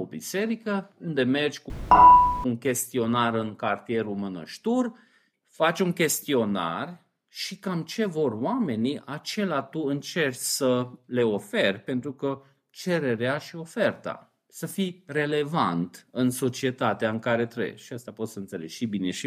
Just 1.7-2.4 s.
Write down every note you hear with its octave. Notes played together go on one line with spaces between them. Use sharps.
B5